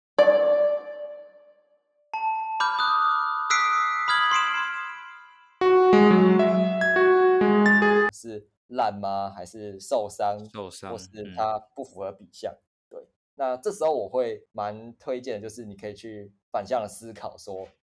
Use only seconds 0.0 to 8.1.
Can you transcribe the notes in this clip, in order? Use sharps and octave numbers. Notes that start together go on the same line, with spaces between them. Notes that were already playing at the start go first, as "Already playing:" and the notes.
D5
A5
B5 D6 F6 G6
D#6 F#6
D#6 E6 F#6 B6 C7 D7
B5 D#6 F6 G#6 F#7
C6 C7 D7 E7
F#4
G#3
F#3
E5
G#6
F#4
G#3
A6
G#4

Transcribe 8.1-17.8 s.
是烂吗？还是受伤？受伤，或是他不符合比项？对，那这时候我会蛮推荐，就是你可以去反向的思考，说